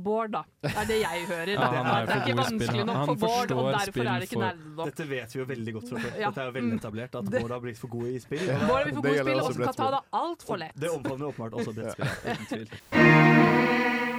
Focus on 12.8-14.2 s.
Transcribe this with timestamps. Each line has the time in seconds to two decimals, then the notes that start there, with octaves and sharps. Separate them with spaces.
12.94 D#3 A#3 D#4 F4
13.36 B3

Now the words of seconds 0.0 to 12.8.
Bård, da. Det er det jeg hører. Ja, da. han er At det er ikke vanskelig nok Han for Bård, og derfor er det ikke for- nerdete nok. Dette vet vi jo veldig godt fra før. Dette er jo veldig etablert at Bård har blitt for god i spill. Bård er blitt for god i spill, og Katan er altfor lett. Det omfavner åpenbart også brettspill. Uten tvil.